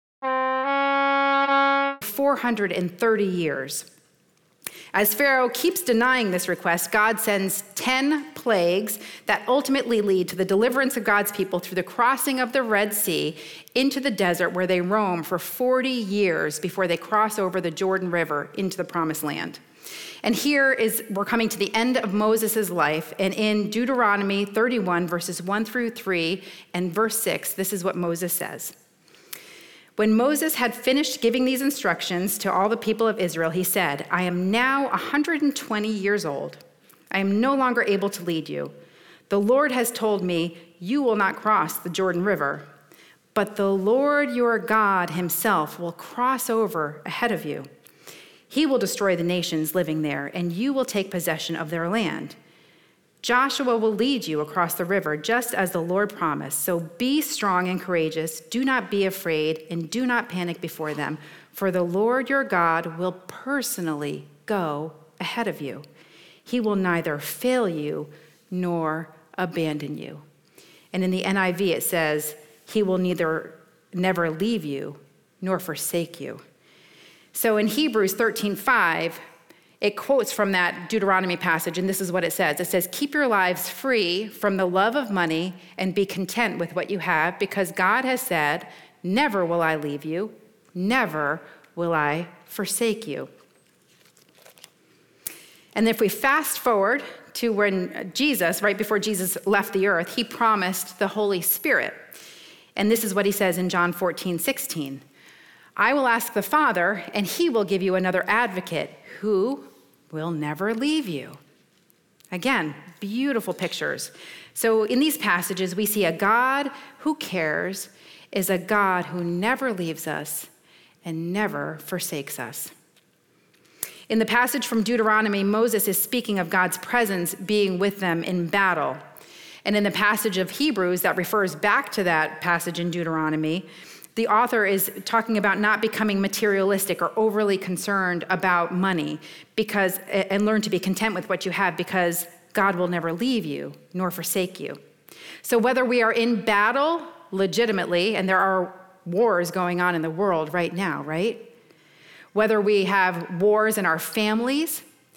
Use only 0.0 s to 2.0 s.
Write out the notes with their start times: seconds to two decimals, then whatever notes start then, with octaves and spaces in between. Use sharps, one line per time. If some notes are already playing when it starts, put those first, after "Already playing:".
0.23 C4
0.64 C#4
1.47 C#4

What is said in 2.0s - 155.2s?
430 years. As Pharaoh keeps denying this request, God sends 10 plagues that ultimately lead to the deliverance of God's people through the crossing of the Red Sea into the desert where they roam for 40 years before they cross over the Jordan River into the promised land. And here is, we're coming to the end of Moses' life. And in Deuteronomy 31, verses 1 through 3 and verse 6, this is what Moses says. When Moses had finished giving these instructions to all the people of Israel, he said, I am now 120 years old. I am no longer able to lead you. The Lord has told me, You will not cross the Jordan River, but the Lord your God himself will cross over ahead of you. He will destroy the nations living there, and you will take possession of their land. Joshua will lead you across the river, just as the Lord promised. So be strong and courageous. Do not be afraid, and do not panic before them, for the Lord your God will personally go ahead of you. He will neither fail you nor abandon you. And in the NIV, it says, He will neither never leave you nor forsake you. So in Hebrews 13 5, it quotes from that Deuteronomy passage, and this is what it says it says, Keep your lives free from the love of money and be content with what you have, because God has said, Never will I leave you, never will I forsake you. And if we fast forward to when Jesus, right before Jesus left the earth, he promised the Holy Spirit. And this is what he says in John 14, 16. I will ask the Father, and he will give you another advocate who will never leave you. Again, beautiful pictures. So, in these passages, we see a God who cares is a God who never leaves us and never forsakes us. In the passage from Deuteronomy, Moses is speaking of God's presence being with them in battle. And in the passage of Hebrews that refers back to that passage in Deuteronomy, the author is talking about not becoming materialistic or overly concerned about money because and learn to be content with what you have because God will never leave you nor forsake you. So whether we are in battle legitimately and there are wars going on in the world right now, right? Whether we have wars in our families,